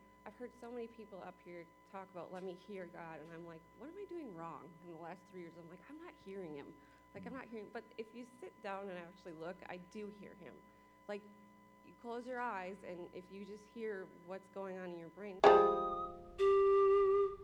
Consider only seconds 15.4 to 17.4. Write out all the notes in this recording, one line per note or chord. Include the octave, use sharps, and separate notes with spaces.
F3 G3 G#3 D#6
G4